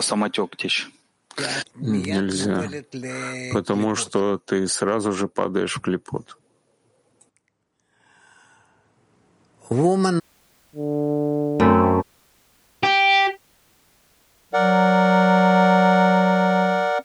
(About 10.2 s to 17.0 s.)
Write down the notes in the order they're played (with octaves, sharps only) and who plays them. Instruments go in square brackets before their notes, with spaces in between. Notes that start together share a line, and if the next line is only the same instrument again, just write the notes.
[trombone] D3
[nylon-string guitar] F#2 [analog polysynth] A3 C4
[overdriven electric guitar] G4
[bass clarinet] F#3 [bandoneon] A#4 D5 F#5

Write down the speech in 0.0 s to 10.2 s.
самотек течь. Нельзя, потому что ты сразу же падаешь в клепот. Woman